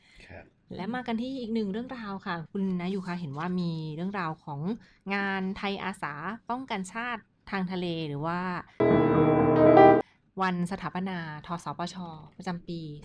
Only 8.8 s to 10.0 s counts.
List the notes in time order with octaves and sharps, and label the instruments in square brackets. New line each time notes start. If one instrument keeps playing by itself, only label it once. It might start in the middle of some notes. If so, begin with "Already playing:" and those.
Already playing: [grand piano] E1 G#3 E4
D#2
D#3
E1
D#4
G#3 E4
G4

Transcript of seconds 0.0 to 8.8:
ครับและมากันที่อีกหนึ่งเรื่องราวค่ะ คุณนายุคะเห็นว่ามีเรื่องราวของงานไทยอาสาป้องกันชาติทางทะเลหรือว่า